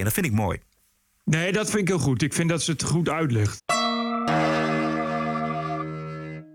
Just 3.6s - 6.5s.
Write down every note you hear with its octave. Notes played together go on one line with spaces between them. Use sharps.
A#3 E5 F5 C#6 D6
D#2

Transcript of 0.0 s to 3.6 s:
En dat vind ik mooi. Nee, dat vind ik heel goed. Ik vind dat ze het goed uitlegt.